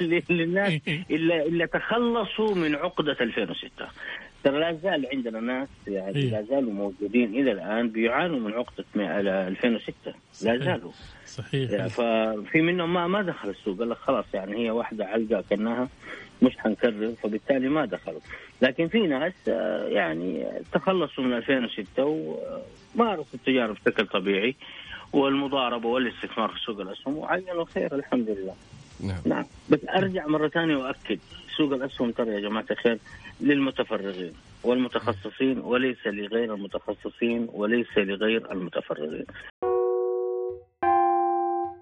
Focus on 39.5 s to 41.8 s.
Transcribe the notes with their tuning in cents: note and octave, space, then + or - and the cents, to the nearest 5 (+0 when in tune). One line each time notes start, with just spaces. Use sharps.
F#4 +0 B4 -35
F4 -10 G5 +10